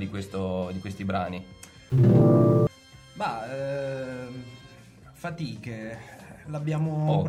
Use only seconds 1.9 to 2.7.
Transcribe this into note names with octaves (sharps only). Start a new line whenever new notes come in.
C3
A#2
G3
E3
D3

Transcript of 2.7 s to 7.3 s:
Ma eh, fatiche l'abbiamo poche.